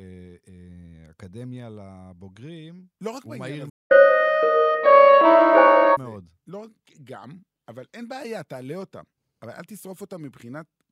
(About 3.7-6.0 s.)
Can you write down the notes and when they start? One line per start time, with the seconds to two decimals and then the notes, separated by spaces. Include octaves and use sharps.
3.91 C5 C#5 D#5
4.43 A#4
4.85 C#5 D5
5.23 D#4 E4
5.55 G#4 C5 C#5 G#5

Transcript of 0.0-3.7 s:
האקדמיה לבוגרים, לא רק הוא מהיר הזה.